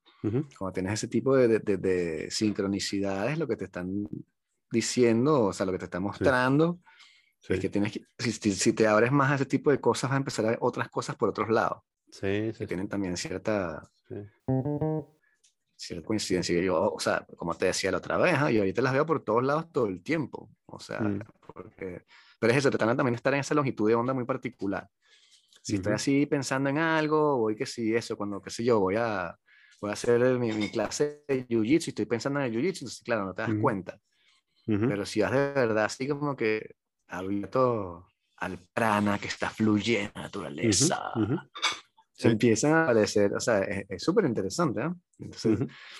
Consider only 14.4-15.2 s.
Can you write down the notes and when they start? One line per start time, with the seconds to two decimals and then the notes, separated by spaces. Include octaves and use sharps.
14.48 C3
14.65 D3
14.81 D#3